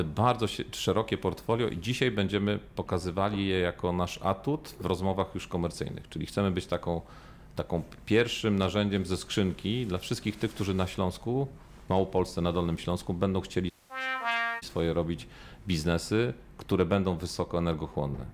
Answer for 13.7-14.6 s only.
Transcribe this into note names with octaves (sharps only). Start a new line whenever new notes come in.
C4
A#3